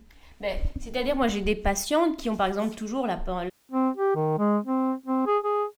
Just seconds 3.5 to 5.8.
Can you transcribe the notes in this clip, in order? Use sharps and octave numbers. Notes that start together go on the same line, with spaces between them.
C4
G4
D#3
G#3
C4
C4
G#4
G#4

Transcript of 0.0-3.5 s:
Ben, c'est-à-dire, moi, j'ai des patientes qui ont, par exemple, toujours la,